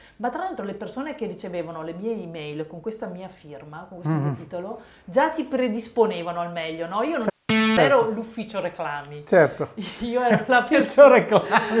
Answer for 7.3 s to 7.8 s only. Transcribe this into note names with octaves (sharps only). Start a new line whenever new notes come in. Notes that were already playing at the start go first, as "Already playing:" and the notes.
A3